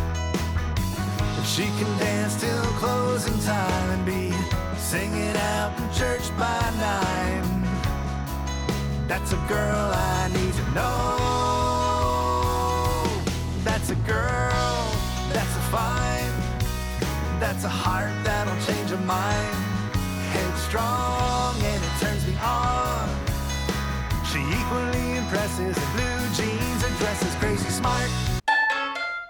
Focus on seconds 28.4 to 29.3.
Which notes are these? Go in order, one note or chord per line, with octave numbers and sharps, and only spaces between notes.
A5
C#4 A4
F5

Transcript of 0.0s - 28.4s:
She can dance till closing time and be singing out in church by nine, that's a girl I need to know. That's a girl, that's a fine, that's a heart that'll change a mind. Headstrong and it turns me on. She equally impresses in blue jeans and dresses, crazy smart,